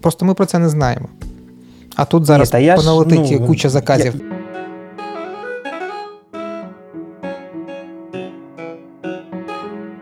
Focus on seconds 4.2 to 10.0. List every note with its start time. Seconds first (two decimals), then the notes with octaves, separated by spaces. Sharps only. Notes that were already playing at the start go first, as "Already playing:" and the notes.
Already playing: E3 G#3
4.31 F#3
4.54 F#4
4.98 G#4
5.15 E4
5.25 F#4
5.34 G#4
5.43 B4
5.64 C#4
5.72 E4
5.80 F#4
5.89 G#4
6.33 G#3 E4
6.62 F#3
6.94 E3
7.23 F#3 C#4
7.53 E3
7.68 C#4
8.13 C#3 F#3
8.57 E3
9.03 E3 F#3
9.32 F#3
9.48 G#4
9.63 G#3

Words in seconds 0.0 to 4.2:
Просто ми про це не знаємо. А тут зараз ні, поналетить ж, ну, куча заказів я...